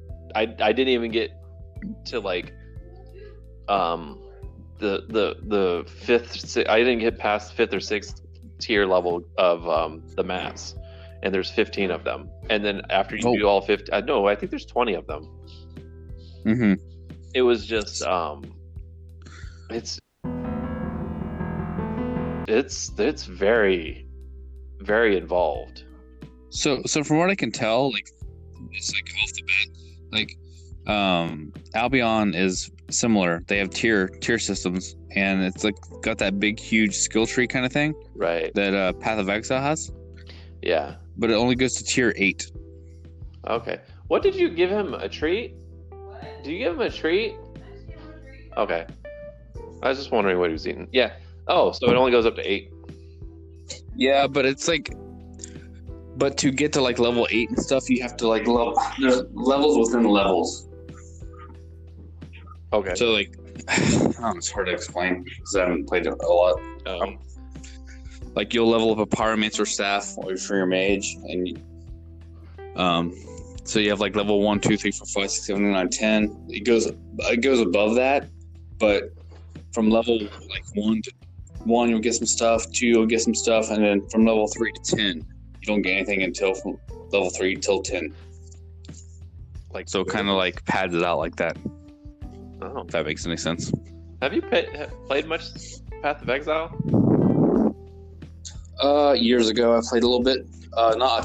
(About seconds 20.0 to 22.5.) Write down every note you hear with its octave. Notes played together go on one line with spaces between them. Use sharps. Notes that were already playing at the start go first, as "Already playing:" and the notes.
E1 B3
D2
D2
E1
E1
E1
E1
E1
E1 A3
E1 B3
E1